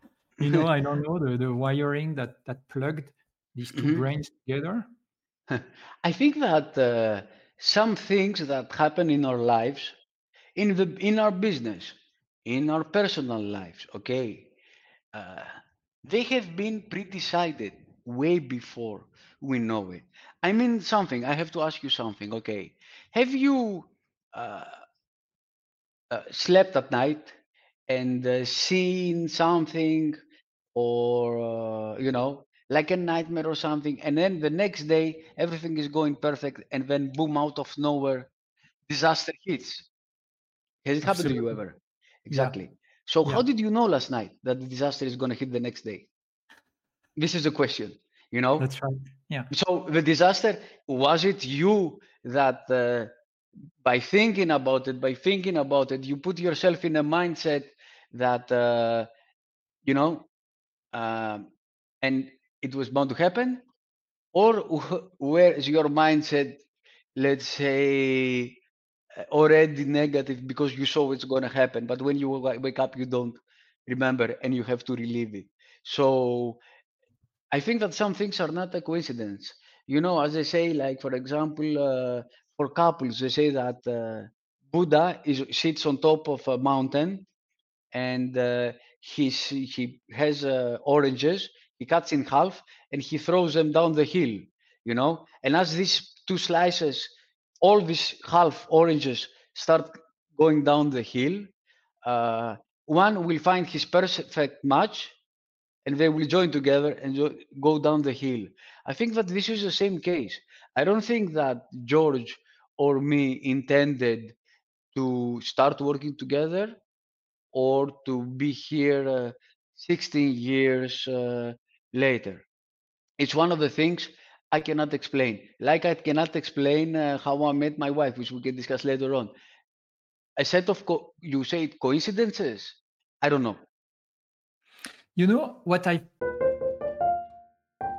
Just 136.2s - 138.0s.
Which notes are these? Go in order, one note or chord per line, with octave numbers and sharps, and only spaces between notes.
B4
C5
C5
D5
F5
G5